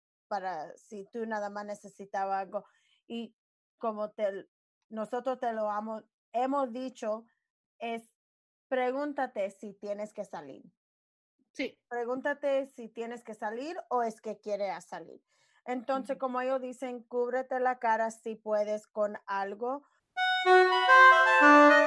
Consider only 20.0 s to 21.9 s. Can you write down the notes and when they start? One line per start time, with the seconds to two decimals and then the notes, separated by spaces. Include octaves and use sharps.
20.17 F#5
20.46 F#4
20.72 B5
20.88 C5
21.11 E5
21.26 A5
21.42 D4
21.70 D#5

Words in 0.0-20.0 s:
para si tú nada más necesitabas algo. Y como te, nosotros te lo hemos, hemos dicho, es pregúntate si tienes que salir. Sí. Pregúntate si tienes que salir o es que quieres salir. Entonces, como ellos dicen, cúbrete la cara si puedes con algo,